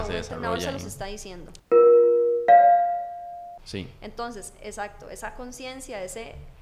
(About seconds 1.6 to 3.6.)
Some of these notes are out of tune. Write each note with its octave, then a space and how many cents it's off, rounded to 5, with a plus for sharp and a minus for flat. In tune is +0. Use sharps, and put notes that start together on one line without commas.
F4 +0 A#4 +35
D5 -25 F5 +0